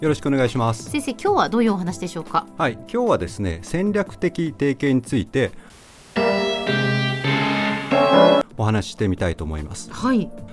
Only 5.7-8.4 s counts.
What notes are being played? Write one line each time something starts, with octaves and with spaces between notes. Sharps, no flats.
G3 A#3 E5
C3 G#3 G4
C#3 G#3 A4
C4 C#4 A4 E5 G#5
F3 G#3 C#4 D4 B4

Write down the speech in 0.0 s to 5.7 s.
よろしくお願いします。先生今日はどういうお話でしょうか？はい今日はですね戦略的提携について